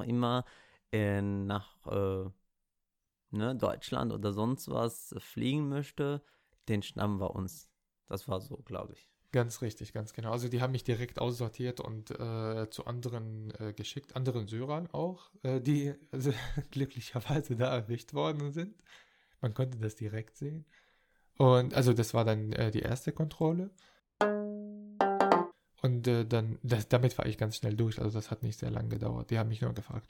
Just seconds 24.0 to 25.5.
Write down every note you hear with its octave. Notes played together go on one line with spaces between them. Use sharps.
G#3
G3
G3
F3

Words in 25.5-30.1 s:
Und äh, dann, das, damit war ich ganz schnell durch. Also das hat nicht sehr lange gedauert. Die haben mich nur gefragt,